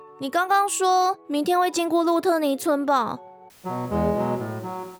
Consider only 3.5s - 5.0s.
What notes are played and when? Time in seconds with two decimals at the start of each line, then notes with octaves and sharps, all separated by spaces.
3.65 B2 F#3
3.91 E2 G#3
4.15 B2 F#3
4.39 A2
4.63 F#3